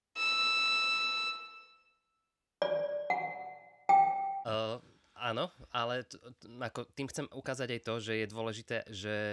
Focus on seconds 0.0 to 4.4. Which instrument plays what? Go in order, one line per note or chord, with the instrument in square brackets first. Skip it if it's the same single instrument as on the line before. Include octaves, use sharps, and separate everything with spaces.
[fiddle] E6
[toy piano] D5
F#5
G5